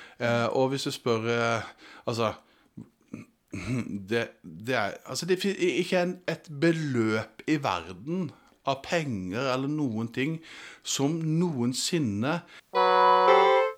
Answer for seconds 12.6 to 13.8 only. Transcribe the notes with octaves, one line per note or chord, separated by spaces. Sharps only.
F#3 B4 B5
G4 A4 C5